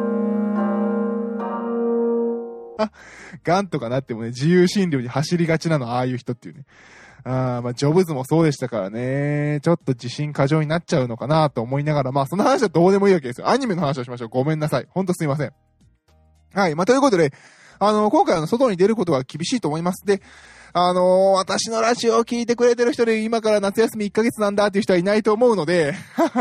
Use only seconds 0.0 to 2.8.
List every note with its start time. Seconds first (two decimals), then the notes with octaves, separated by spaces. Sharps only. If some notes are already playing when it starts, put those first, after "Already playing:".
Already playing: A#2 G3 G#3 C4 F4
0.56 A#2 G3 C4 F4
1.39 A#2 F#3 A#3 D#4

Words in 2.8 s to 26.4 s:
ガンとかなってもね、自由診療に走りがちなの、ああいう人っていうね。あーまあ、ジョブズもそうでしたからね。ちょっと自信過剰になっちゃうのかなと思いながら、まあ、その話はどうでもいいわけですよ。アニメの話をしましょう。ごめんなさい。ほんとすいません。はい。まあ、ということで、あの、今回あの、外に出ることが厳しいと思います。で、あの私のラジオを聞いてくれてる人で今から夏休み1ヶ月なんだっていう人はいないと思うので、